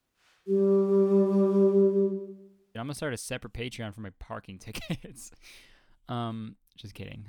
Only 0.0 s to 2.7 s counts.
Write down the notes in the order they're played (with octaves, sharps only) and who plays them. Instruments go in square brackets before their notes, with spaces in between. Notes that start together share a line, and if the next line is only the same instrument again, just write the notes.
[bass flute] G3 [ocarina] G4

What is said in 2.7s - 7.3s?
I'm gonna start a separate Patreon for my parking tickets. um, just kidding.